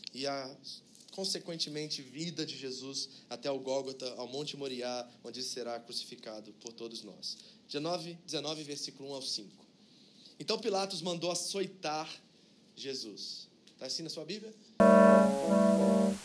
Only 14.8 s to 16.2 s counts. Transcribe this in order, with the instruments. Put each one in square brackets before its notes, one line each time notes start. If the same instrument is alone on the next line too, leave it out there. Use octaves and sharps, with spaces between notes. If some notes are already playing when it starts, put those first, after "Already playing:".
Already playing: [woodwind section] D#2 G3 A3
C#3
E3 G3 A3
D#2 G3 A3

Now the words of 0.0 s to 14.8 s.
e a consequentemente vida de Jesus até o Gólgota, ao Monte Moriá, onde será crucificado por todos nós. 19, 19, versículo 1 ao 5. Então Pilatos mandou açoitar Jesus. Está assim na sua Bíblia?